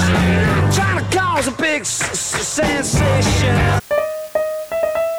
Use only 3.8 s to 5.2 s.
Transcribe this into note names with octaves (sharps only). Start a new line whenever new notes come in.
D5
D#5
D#5
E5
D#5
E5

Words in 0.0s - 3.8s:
Trying to cause a big sensation.